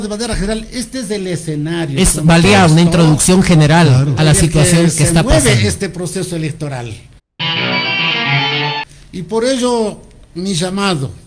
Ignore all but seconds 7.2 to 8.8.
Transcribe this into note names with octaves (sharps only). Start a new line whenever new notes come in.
E3
B1
E4
G4
E3
A#3
C#3
A4
D3
A5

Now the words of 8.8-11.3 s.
Y por ello mi llamado